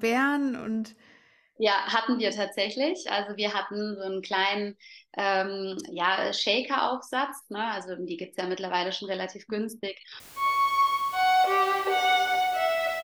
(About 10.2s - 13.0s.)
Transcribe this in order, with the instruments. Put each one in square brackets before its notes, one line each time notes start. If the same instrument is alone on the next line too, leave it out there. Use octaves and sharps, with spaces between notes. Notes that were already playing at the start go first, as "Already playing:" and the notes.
[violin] C#6
F#5
G4
F#5
E5